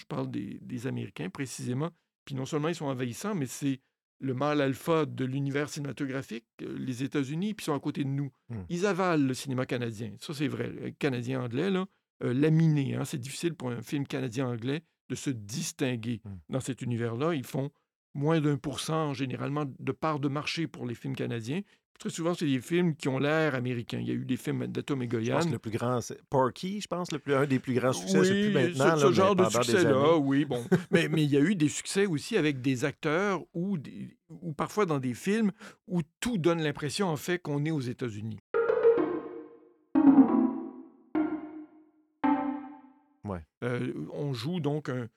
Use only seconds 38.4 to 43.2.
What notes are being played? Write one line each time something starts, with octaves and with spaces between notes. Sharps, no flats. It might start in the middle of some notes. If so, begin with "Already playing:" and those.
G#4 A#4
A4 B4
G#4 A#4
D#4 F4
C#4 D#4
B3 C#4
A#3 C4
E4 F#4
D#4 F4
C4 D4